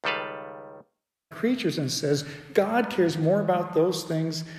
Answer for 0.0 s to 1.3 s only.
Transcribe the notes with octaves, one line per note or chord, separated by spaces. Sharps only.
C#2 D#3 G3 A4 B4 F5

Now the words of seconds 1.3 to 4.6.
creatures and says, God cares more about those things